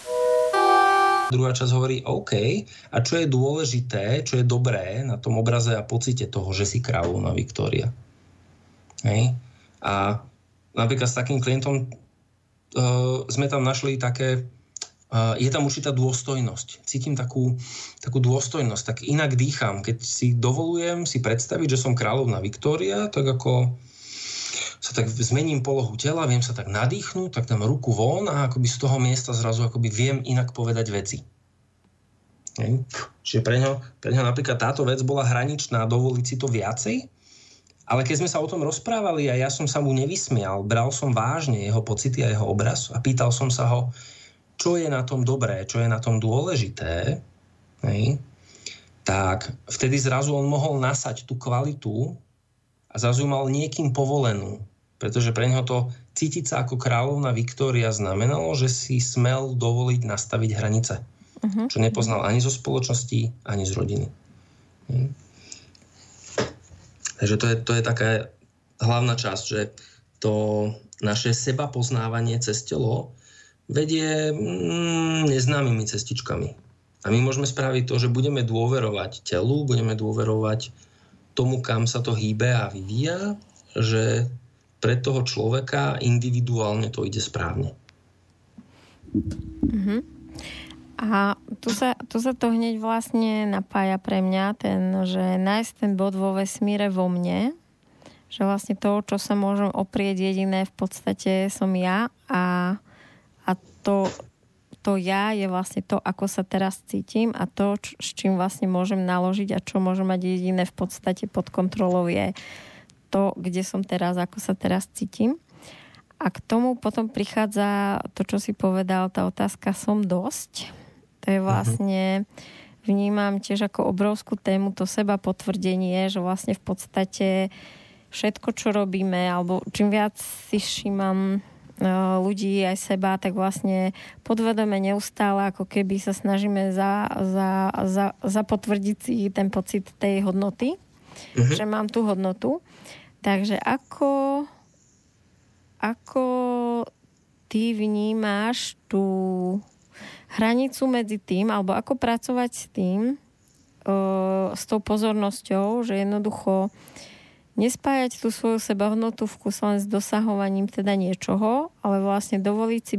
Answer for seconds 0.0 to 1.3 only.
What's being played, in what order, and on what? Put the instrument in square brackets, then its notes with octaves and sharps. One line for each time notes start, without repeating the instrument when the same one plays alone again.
[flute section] B4 D#5 B5
[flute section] F4 F#5 G#5 [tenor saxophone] G4